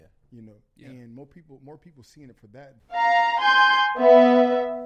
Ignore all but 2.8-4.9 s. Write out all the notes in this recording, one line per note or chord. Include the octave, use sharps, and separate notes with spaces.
F5 A#5
G#5 C6 G6
B3 E5